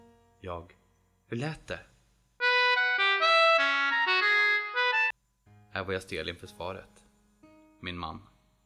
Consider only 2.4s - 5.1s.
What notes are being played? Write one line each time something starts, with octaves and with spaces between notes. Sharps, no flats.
B4
F#5
G4
E5
C#4
A#5
F#4
G#4
B4
A5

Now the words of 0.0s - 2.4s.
Jag. Hur lät det?